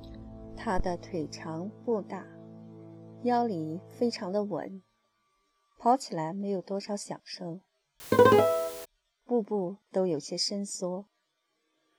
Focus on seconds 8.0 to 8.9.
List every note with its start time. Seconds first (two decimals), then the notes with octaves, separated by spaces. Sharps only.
8.12 C5
8.19 B4
8.25 C5
8.32 G#4
8.38 E5